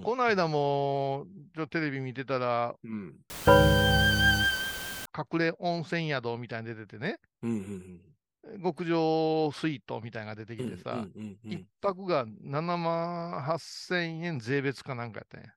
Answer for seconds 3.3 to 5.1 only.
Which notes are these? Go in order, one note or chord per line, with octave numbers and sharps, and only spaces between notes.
C#2 G#2 D#3 B4 C#5 G5 B5 G6